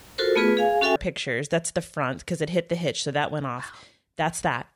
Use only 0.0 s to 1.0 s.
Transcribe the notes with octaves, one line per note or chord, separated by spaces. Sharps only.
F4 F#4 A4 A#4 C5
A3 B3 F4 G#4 B4
G#4 F5 G#5
C#4 F#4 A4 E5 G5 G#5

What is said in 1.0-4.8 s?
pictures. That's the front because it hit the hitch, so that went off. That's that.